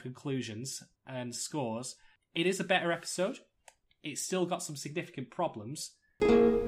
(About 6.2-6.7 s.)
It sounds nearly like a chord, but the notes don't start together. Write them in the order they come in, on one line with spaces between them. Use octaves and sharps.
G#4 E4 A#3